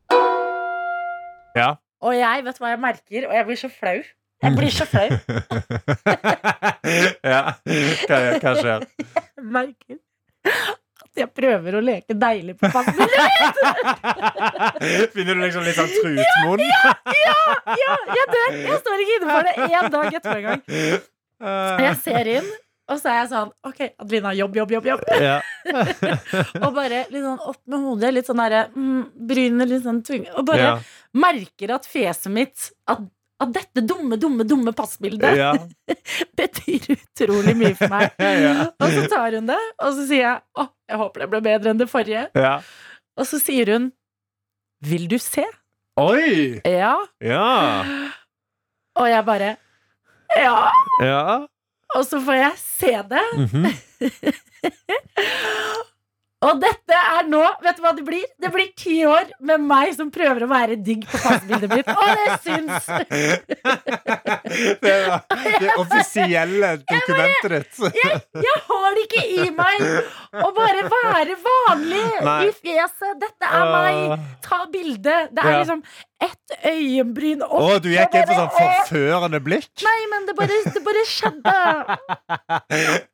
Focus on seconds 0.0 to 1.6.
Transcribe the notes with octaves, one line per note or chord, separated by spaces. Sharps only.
F#4 B4 F5